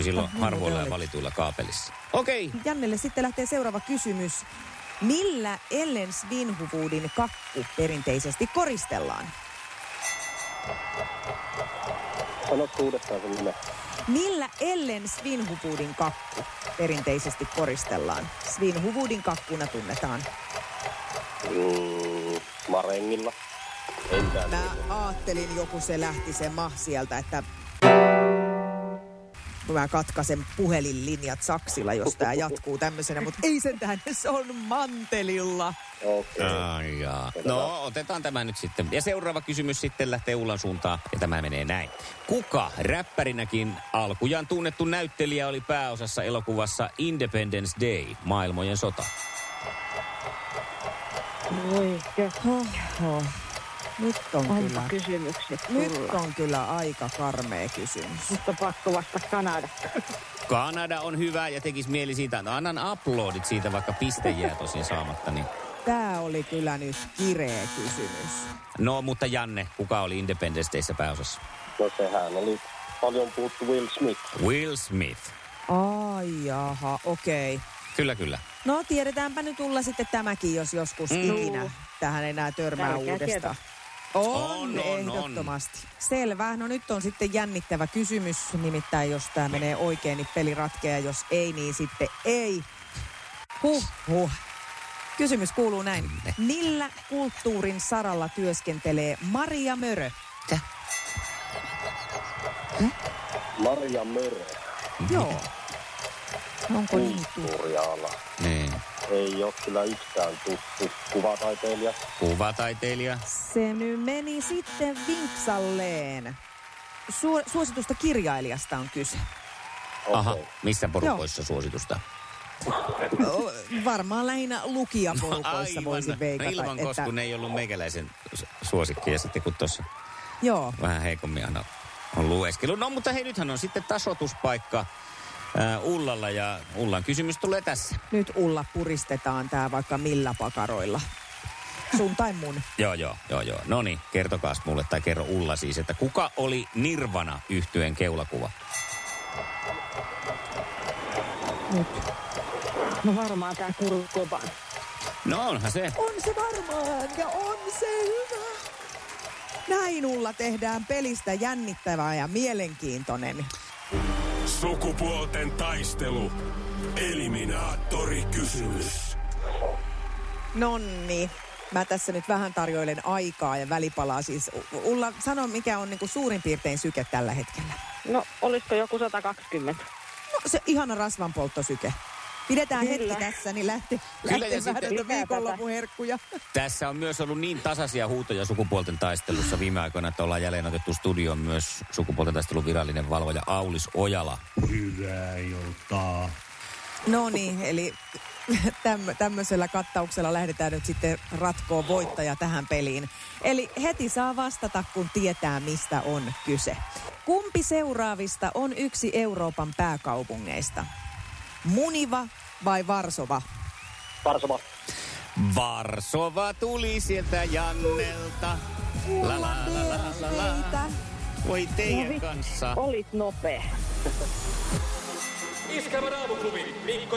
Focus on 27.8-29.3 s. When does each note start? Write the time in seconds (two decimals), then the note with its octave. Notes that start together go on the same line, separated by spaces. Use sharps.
27.82 F#3 G3 G4 G#4 B4 E5